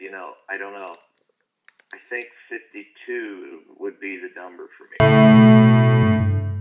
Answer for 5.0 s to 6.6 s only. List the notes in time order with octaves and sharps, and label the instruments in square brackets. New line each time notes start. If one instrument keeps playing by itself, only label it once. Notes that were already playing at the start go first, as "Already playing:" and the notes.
Already playing: [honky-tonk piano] A2 [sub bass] C#3
[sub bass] B2
G2
G2